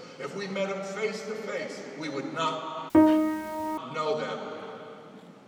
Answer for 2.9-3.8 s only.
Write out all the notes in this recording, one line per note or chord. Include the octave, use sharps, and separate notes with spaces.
D#4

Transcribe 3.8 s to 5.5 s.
know them.